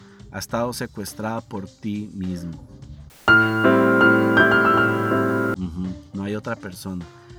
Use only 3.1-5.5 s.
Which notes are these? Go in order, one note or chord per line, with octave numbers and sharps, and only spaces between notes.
A2 F6
G3 C4 E4
A2 F6
G3 C4 E4 G6
F6
E6
A2 F6
G3 C4 E4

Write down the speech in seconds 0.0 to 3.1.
ha estado secuestrada por ti mismo.